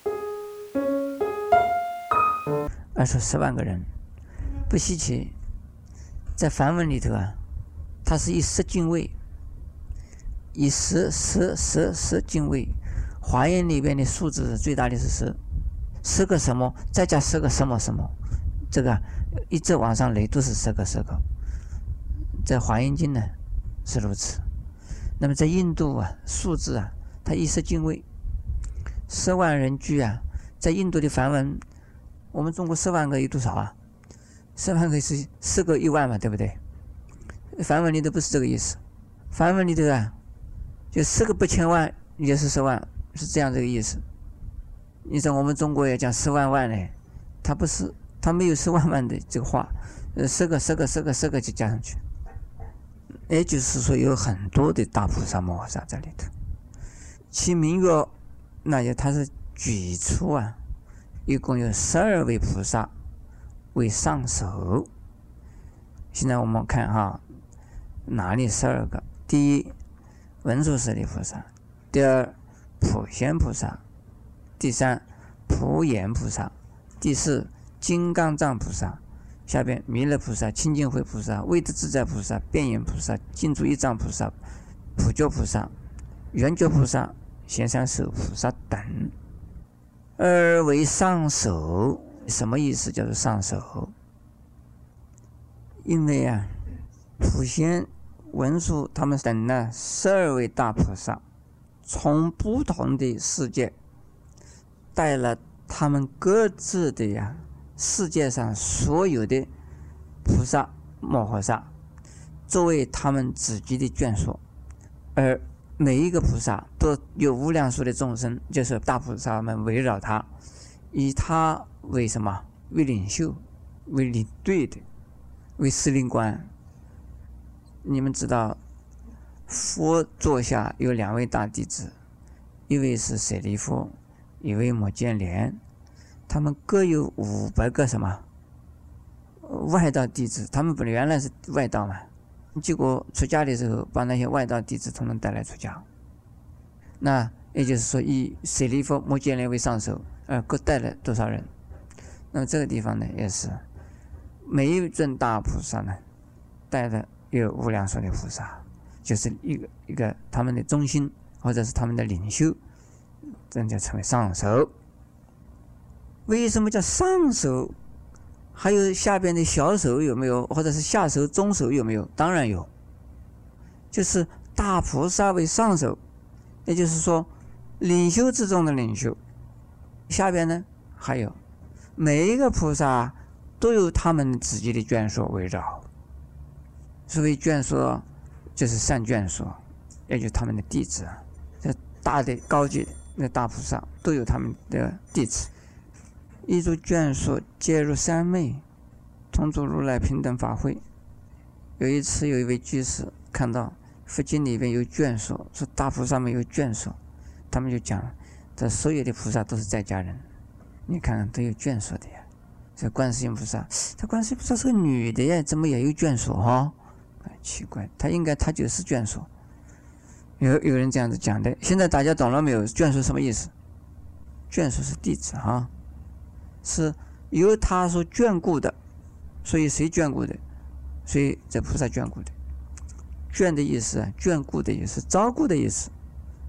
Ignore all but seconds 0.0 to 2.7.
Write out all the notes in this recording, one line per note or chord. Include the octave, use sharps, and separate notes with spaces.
G#4
C#4
G#4
F5
D#6
D3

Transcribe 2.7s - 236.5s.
而说十万个人？不稀奇，在梵文里头啊，它是以十进位，以十十十十进位。华严里边的数字最大的是十，十个什么，再加十个什么什么，这个一直往上累都是十个十个。在华严经呢是如此，那么在印度啊，数字啊，它一十进位。十万人居啊，在印度的梵文，我们中国十万个有多少啊？十万个是十个一万嘛，对不对？梵文里头不是这个意思，梵文里头啊，就十个八千万也是十万，是这样这个意思。你说我们中国也讲十万万呢，它不是，它没有十万万的这个话，呃，十个十个十个十个就加上去，也就是说有很多的大菩萨摩诃萨在里头，其名曰。那就他是举出啊，一共有十二位菩萨为上首。现在我们看哈，哪里十二个？第一，文殊师利菩萨；第二，普贤菩萨；第三，普贤菩萨；第四，金刚藏菩萨。下边弥勒菩萨、清净慧菩萨、威德自在菩萨、变眼菩萨、金珠一藏菩萨、普觉菩萨、圆觉菩萨。先上首菩萨等，二为上首，什么意思？叫做上首。因为啊，普贤、文殊他们等呢，十二位大菩萨，从不同的世界带了他们各自的呀，世界上所有的菩萨摩诃萨，作为他们自己的眷属，而。每一个菩萨都有无量数的众生，就是大菩萨们围绕他，以他为什么？为领袖，为领队的，为司令官。你们知道，佛座下有两位大弟子，一位是舍利弗，一位摩犍连，他们各有五百个什么外道弟子？他们本原来是外道嘛。结果出家的时候，把那些外道弟子统统带来出家。那也就是说，以舍利弗、摩犍连为上首，呃，各带了多少人？那么这个地方呢，也是每一尊大菩萨呢，带的有无量数的菩萨，就是一个一个他们的中心，或者是他们的领袖，这就称为上首。为什么叫上首？还有下边的小手有没有，或者是下手、中手有没有？当然有，就是大菩萨为上手，也就是说，领袖之中的领袖。下边呢，还有每一个菩萨都有他们自己的眷属围绕。所谓眷属，就是善眷属，也就是他们的弟子。这大的高级那大菩萨都有他们的弟子。一诸眷属皆入三昧，同住如来平等法会。有一次，有一位居士看到佛经里面有眷属，说大菩萨没有眷属，他们就讲了，这所有的菩萨都是在家人，你看看都有眷属的呀。这观世音菩萨，这观世音菩萨是个女的呀，怎么也有眷属哈？奇怪，她应该她就是眷属。有有人这样子讲的，现在大家懂了没有？眷属什么意思？眷属是弟子哈。是由他所眷顾的，所以谁眷顾的？所以这菩萨眷顾的。眷的意思啊，眷顾的意思，照顾的意思。